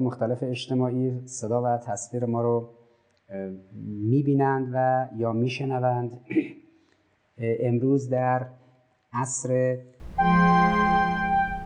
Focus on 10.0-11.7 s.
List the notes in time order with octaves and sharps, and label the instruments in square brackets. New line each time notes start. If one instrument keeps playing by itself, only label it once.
[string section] F3 G#3 C6 [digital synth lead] G5